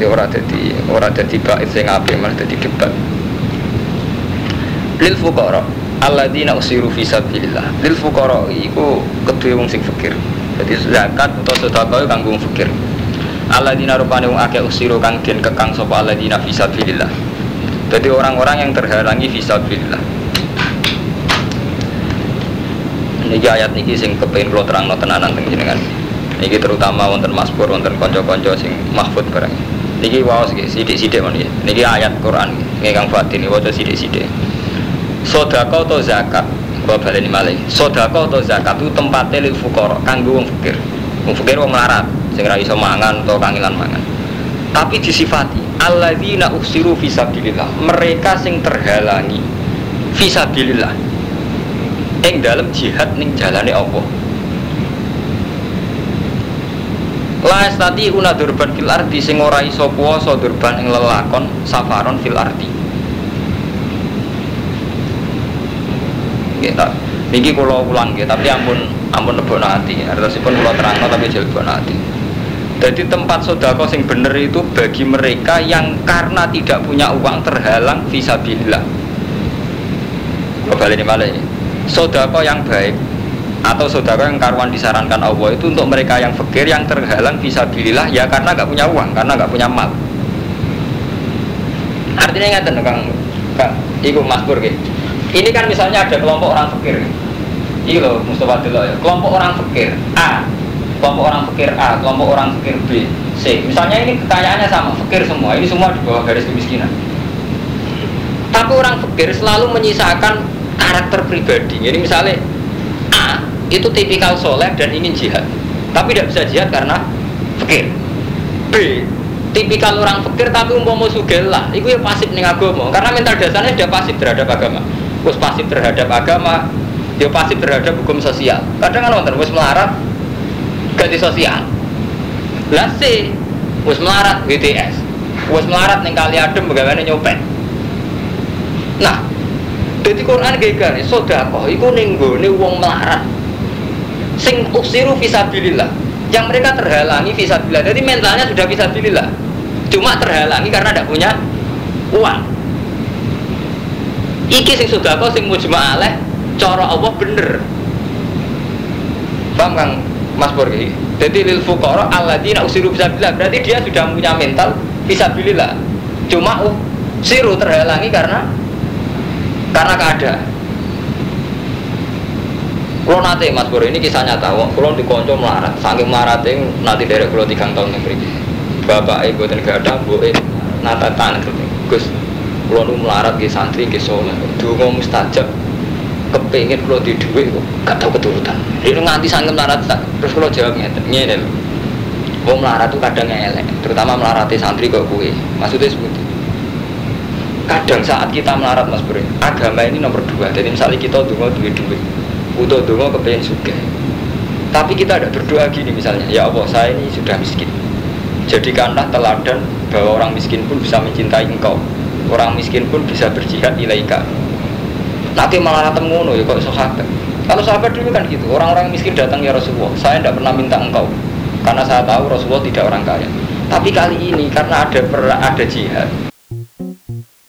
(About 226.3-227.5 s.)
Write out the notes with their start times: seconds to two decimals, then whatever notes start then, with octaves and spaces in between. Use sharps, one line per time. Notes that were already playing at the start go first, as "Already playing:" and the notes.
226.51 A#2
226.79 F#3 C4
227.09 A#2